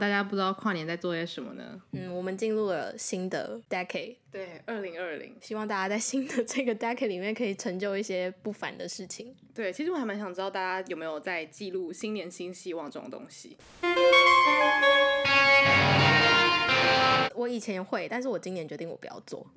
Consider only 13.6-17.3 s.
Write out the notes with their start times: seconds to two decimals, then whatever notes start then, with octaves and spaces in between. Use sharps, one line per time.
13.83 F4
13.96 C5
14.13 C#6
14.26 C6
14.46 D4
14.60 G#5
14.82 C#5
15.25 C#4
15.66 G2 C#3
15.99 D#4 A#4
16.21 F4
16.69 D3 C4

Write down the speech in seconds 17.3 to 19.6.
我以前会，但是我今年决定我不要做。